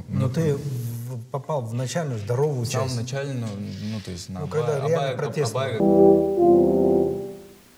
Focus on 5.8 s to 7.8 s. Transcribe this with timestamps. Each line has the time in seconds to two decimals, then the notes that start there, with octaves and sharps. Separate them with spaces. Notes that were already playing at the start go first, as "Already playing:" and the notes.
Already playing: E2 E3 G3
5.96 G4
6.38 E2 C3 G3 F4
6.79 F4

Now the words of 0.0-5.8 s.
Но Мне ты в- попал в начальную здоровую Самую часть. начальную, ну, то есть на Ну, Абая, когда Абая, Абая было.